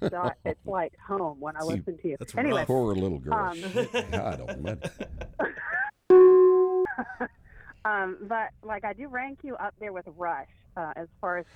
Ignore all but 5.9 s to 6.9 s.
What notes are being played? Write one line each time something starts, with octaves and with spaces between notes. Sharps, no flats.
F#4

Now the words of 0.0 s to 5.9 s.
So I- it's like home when I listen to you. that's anyway, rough. Poor little girl. Um, God.